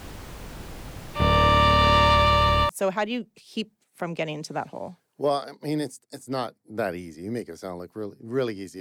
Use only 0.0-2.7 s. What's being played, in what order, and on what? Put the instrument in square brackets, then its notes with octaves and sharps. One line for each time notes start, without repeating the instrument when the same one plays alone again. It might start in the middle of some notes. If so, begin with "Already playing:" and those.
[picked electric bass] D1 [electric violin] D5 A#5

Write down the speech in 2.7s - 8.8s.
So how do you keep from getting into that hole? Well, I mean, it's it's not that easy. You make it sound like really really easy.